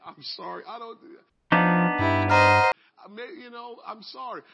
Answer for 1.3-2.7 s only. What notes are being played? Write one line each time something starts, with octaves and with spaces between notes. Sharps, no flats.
F3 B3 D4 D#4
G2 E4
C5 D#5 F#5 A#5 F6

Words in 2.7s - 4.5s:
I may, you know, I'm sorry.